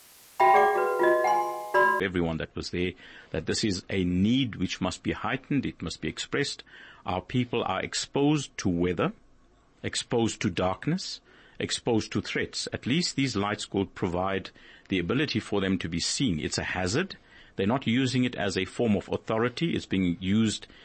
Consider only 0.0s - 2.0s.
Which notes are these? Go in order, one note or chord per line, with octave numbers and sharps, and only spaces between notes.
F#4 E5 G5 B5
G#4 D5 F#5 D6
F#4 B4
F4 F#4 D#5
F#5 G#5 C6
F#4 D5 B5 C6 E6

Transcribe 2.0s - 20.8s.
everyone that was there, that this is a need which must be heightened, it must be expressed. Our people are exposed to weather, exposed to darkness, exposed to threats. At least these lights could provide the ability for them to be seen. It's a hazard. They're not using it as a form of authority. It's being used